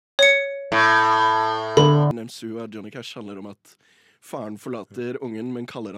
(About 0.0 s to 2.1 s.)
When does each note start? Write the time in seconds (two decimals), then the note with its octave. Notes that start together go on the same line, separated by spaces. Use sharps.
0.19 C#5 C#7
0.72 A2
1.77 D3 B5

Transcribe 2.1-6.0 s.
Named Sue av Johnny Cash handler om at faren forlater ungen, men kaller